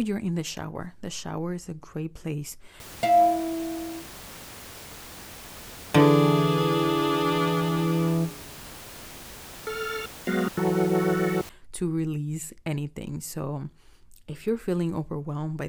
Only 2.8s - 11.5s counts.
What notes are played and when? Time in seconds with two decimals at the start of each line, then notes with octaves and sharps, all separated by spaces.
3.03 E4 F5
5.94 D3 E3 D4 G#4
9.67 A4 F6
10.27 F#3 G#3 B3 F#4 F5
10.57 E3 F#3 F#4 A4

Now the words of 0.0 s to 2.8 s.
you're in the shower. The shower is a great place